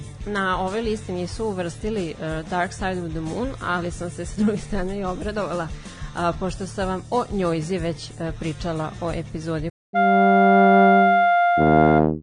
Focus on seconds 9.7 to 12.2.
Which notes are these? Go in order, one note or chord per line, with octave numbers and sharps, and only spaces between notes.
G3 F5
D#2